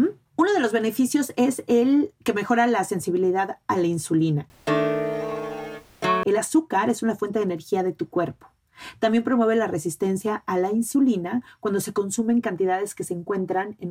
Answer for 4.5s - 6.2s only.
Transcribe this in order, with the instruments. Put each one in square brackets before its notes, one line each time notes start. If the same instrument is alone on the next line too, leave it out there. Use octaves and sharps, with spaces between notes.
[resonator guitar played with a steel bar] D#3 A3 D4
F#3 A3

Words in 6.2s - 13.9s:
El azúcar es una fuente de energía de tu cuerpo. También promueve la resistencia a la insulina cuando se consumen cantidades que se encuentran en